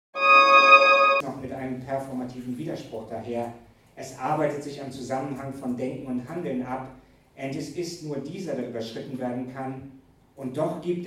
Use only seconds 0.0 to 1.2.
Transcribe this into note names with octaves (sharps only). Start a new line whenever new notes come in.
C#5 D#6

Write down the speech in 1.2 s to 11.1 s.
noch mit einem performativen Widerspruch daher. Es arbeitet sich am Zusammenhang von Denken und Handeln ab, und es ist nur dieser, der überschritten werden kann. Und doch gibt